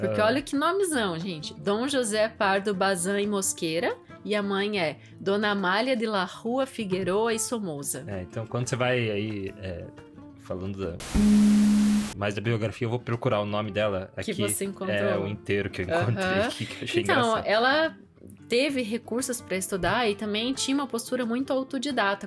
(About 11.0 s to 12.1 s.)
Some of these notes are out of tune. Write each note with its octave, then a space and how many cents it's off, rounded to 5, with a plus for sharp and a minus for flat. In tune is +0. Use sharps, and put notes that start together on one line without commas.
G#3 +10 C#4 +0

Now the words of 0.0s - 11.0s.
porque uh. olha que nomezão, gente. Dom José Pardo Bazan e Mosqueira, e a mãe é Dona Amália de la Rua Figueroa e Somoza. É, então quando você vai aí é, falando